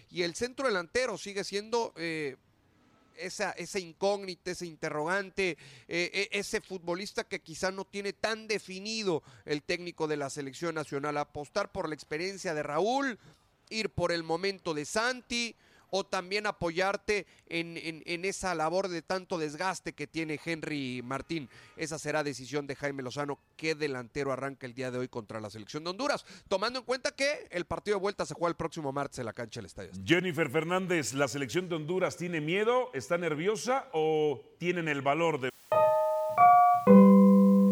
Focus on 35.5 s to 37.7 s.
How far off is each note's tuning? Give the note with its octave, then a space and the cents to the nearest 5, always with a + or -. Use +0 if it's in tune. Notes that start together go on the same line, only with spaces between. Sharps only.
D#5 +0 A5 +0
F5 +40 D6 -40
G3 +0 B4 +25 C6 +0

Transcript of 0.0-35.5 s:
Y el centro delantero sigue siendo esa, esa incógnita, ese interrogante, eh, ese futbolista que quizá no tiene tan definido el técnico de la selección nacional. Apostar por la experiencia de Raúl, ir por el momento de Santi o también apoyarte en, en, esa labor de tanto desgaste que tiene Henry Martín. Esa será decisión de Jaime Lozano, qué delantero arranca el día de hoy contra la selección de Honduras, tomando en cuenta que el partido de vuelta se juega el próximo martes en la cancha del Estadio. Jennifer Fernández, ¿la selección de Honduras tiene miedo, está nerviosa o tienen el valor de